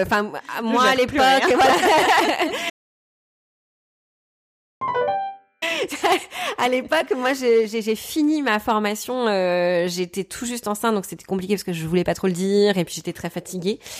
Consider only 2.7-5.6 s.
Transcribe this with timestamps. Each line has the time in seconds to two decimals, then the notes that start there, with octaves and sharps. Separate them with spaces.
4.81 C6
4.88 B5
4.94 B4
5.01 D5
5.08 G5